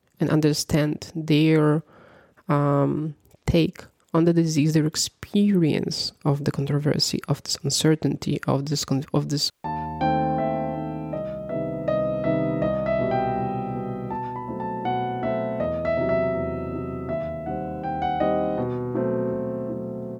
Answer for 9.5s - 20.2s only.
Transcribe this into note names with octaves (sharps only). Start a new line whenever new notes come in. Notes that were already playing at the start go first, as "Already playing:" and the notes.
D#2 A5
D#3 A3 C4 G5
D#2 E5
D#3 A3 C4
C2 D#5
C3 D#3 G3 B3 E5
C2 D#5
C3 D#3 G3 B3 E5
C2 D#5
E5
B2 G3
G5
C2
B2 G3
B2 A5
B5
F#3 A3 C4
A5
B2 F#5
F#3 A3 C4 E5
E2 D#5
E5
C3 F#3
E5
E2
C3 F#3
D#2 E5
D#3 G3 C4 F#5
D#2 G5
F#5
D#3 G3 C4 D#5
B2
F#3 A3 C4
B2
F#3 A3 C4